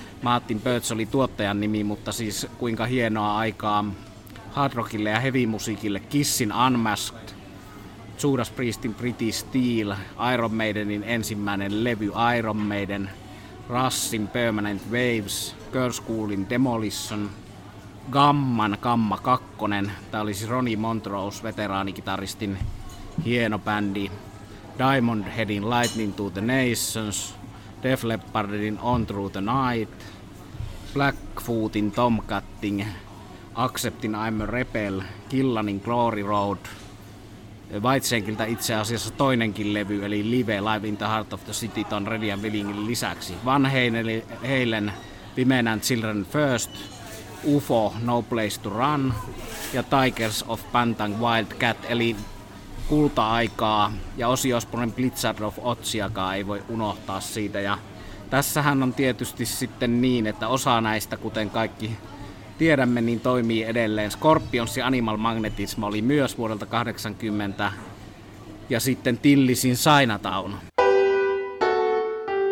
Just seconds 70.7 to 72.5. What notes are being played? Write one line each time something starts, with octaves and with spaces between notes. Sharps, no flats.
G4 B4
F#4 A4
G4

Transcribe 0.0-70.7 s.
Martin Birch oli tuottajan nimi, mutta siis kuinka hienoa aikaa hard rockille ja heavy musiikille. Kissin Unmasked, Judas Priestin British Steel, Iron Maidenin ensimmäinen levy Iron Maiden, Rassin Permanent Waves, Girl Schoolin Demolition, Gamman Gamma 2, tämä oli siis Ronnie Montrose, veteraanikitaristin hieno bändi, Diamond Headin Lightning to the Nations, Def Leppardin On Through the Night, Blackfootin Tomcatting, Acceptin I'm a Rebel, Killanin Glory Road, Whitesenkiltä itse asiassa toinenkin levy, eli Live Live in the Heart of the City ton Ready and Willingin lisäksi. Van Heilen Women and Children First, UFO No Place to Run ja Tigers of Pantang Wildcat, eli kulta-aikaa ja Osi Osbornen Blizzard of Otsiakaan ei voi unohtaa siitä. Ja tässähän on tietysti sitten niin, että osa näistä, kuten kaikki tiedämme, niin toimii edelleen. Scorpions ja Animal Magnetism oli myös vuodelta 80 ja sitten Tillisin Sainatown.